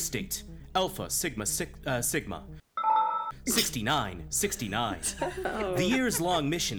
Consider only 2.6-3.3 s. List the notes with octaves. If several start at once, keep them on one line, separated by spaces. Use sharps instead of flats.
E6
A5
A#5
E6